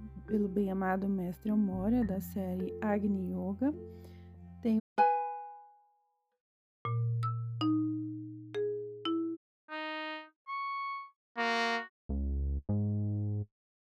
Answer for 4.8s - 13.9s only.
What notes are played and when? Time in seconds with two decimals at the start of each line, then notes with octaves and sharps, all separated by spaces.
4.98 B4 G#5
6.85 A#2
7.23 E6
7.61 D#4
8.55 G#4
9.05 E4
9.70 D#4
10.48 C#6
11.37 A#3 F#4
12.09 C#2
12.69 G#2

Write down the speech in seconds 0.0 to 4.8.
pelo bem-amado Mestre Amora, da série Agni Yoga, tem